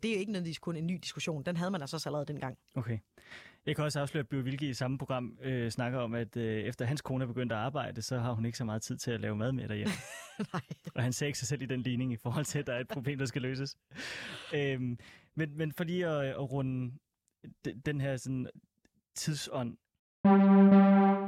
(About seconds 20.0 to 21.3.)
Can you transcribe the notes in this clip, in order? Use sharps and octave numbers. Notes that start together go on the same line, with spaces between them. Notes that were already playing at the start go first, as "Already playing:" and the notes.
G3
G3